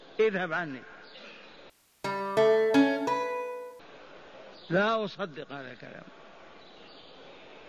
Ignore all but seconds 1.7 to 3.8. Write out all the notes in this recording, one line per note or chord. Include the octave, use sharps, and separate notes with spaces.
G3
A3
C#4
B4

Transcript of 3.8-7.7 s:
لا أصدق هذا الكلام.